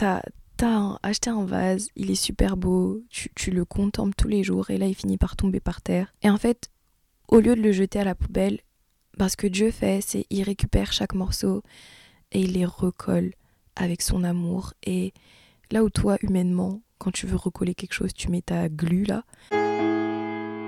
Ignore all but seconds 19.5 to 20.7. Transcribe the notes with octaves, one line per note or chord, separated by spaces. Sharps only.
A2 G#4
A2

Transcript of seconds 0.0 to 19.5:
t'as as acheté un vase, il est super beau, tu, le contemples tous les jours et là il finit par tomber par terre. Et en fait, au lieu de le jeter à la poubelle, parce ce que Dieu fait, c'est il récupère chaque morceau et il les recolle avec son amour. Et là où toi, humainement, quand tu veux recoller quelque chose, tu mets ta glu là,